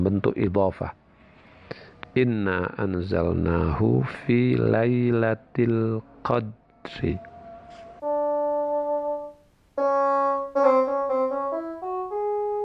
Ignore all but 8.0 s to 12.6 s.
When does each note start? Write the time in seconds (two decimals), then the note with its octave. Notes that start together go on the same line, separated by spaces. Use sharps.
8.02 D4
9.78 C#4
10.55 C#4
10.64 C4
10.87 C#4
11.09 C4
11.31 C#4
11.52 E4
11.82 F#4
12.11 G#4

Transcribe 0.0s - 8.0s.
bentuk idhafah. Inna anzalnahu fi lailatul qadri